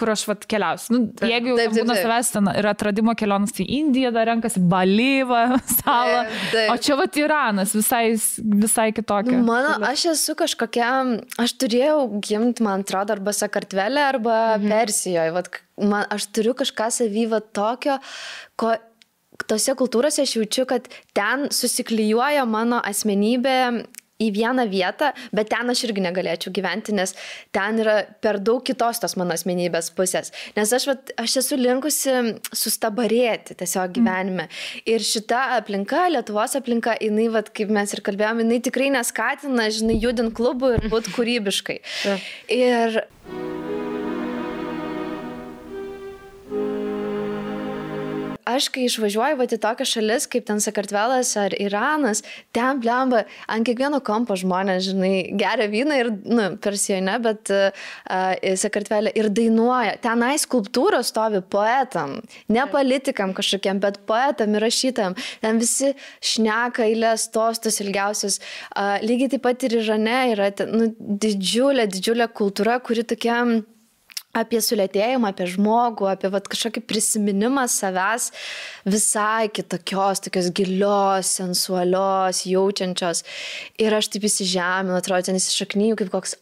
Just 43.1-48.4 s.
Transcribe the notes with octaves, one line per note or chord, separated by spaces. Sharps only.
E3 G3 B3 D#4 F#4
G#4
F4
F#4
G4
D#3 G#3 C4 G#4